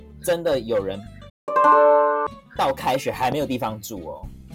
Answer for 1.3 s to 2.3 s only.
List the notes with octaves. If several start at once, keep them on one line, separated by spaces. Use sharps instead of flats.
D5
C5
D4
A4